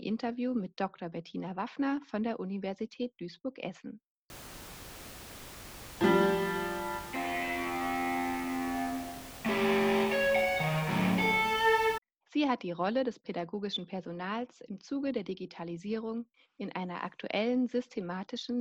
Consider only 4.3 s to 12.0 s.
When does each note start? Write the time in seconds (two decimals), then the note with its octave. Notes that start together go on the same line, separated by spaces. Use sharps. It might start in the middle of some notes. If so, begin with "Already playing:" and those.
6.01 F3 G3
7.14 C4 F4
9.46 A3 G4
10.12 C#5
10.36 F#5
10.60 D#3
10.88 F#2 A2
11.19 A4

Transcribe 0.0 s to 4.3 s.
Interview mit Dr. Bettina Waffner von der Universität Duisburg-Essen.